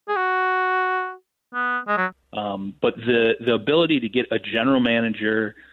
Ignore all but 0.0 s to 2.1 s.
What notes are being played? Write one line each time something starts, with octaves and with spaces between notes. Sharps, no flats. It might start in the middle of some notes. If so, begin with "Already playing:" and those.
G#4
F#4
B3
G#3
F#3